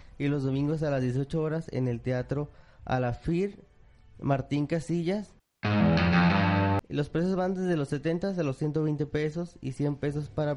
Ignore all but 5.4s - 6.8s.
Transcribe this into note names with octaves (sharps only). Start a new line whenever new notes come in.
G#2
E2
F2
F2
G2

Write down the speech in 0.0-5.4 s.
y los domingos a las 18 horas en el teatro Alafir Martín Casillas.